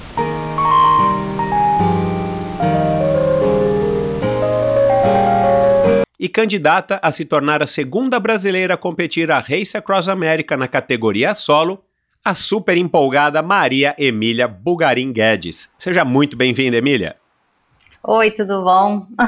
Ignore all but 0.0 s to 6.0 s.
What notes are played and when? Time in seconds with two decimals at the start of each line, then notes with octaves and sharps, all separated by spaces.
0.17 D#3 A#3 D#4 G#4 A#5
0.58 C#6
0.65 A#5
0.71 C6
0.84 A#5
0.98 C3 D#3 G3
1.39 A#5
1.52 G#5
1.79 G2 F3 G#3 D#4 G4
2.60 F2 D#3 G3 F5
2.74 D#5
3.00 C#5
3.14 C5
3.27 C5
3.41 D#2 C#3 G3 G#4
3.61 G#4
3.82 A#4
4.22 A#2 G#3 C4 D#4 C5
4.42 D#5
4.62 C#5
4.76 C#5
4.90 G5
5.03 A#2 G3 C#4 G#4 F5
5.15 G5
5.26 F5
5.44 C#5
5.64 C#5
5.84 C#3 G3 A#3 A#4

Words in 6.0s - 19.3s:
e candidata a se tornar a segunda brasileira a competir a Race Across America na categoria solo, a super empolgada Maria Emília Bugarim Guedes. Seja muito bem-vinda, Emília. Oi, tudo bom?